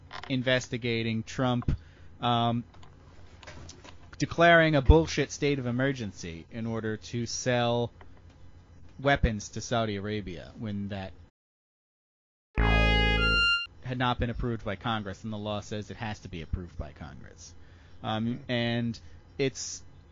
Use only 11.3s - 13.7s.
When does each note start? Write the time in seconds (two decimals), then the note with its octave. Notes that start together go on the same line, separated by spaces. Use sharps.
12.58 A1 G#4
13.19 F6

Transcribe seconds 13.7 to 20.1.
had not been approved by Congress, and the law says it has to be approved by Congress. Um, and it's